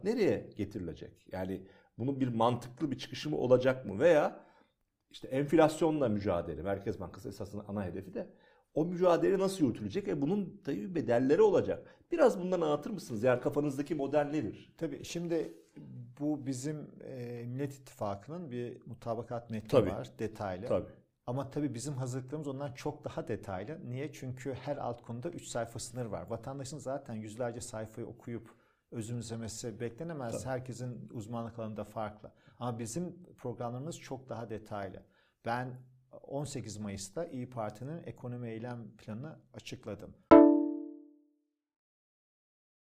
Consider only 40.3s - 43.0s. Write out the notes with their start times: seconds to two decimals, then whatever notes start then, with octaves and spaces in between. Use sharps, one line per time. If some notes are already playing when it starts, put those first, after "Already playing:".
40.31 D4 E4 A4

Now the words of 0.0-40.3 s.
nereye getirilecek? Yani bunun bir mantıklı bir çıkışı mı olacak mı? Veya işte enflasyonla mücadele, Merkez Bankası esasında ana hedefi de o mücadele nasıl yürütülecek? E bunun tabii bedelleri olacak. Biraz bundan anlatır mısınız? Yani kafanızdaki model nedir? Tabii şimdi bu bizim e, Millet İttifakı'nın bir mutabakat metni tabii. var detaylı. Tabii. Ama tabii bizim hazırlıklarımız ondan çok daha detaylı. Niye? Çünkü her alt konuda 3 sayfa sınır var. Vatandaşın zaten yüzlerce sayfayı okuyup özümsemesi beklenemez. Tabii. Herkesin uzmanlık alanında farklı. Ama bizim programlarımız çok daha detaylı. Ben 18 Mayıs'ta İyi Parti'nin ekonomi eylem planını açıkladım.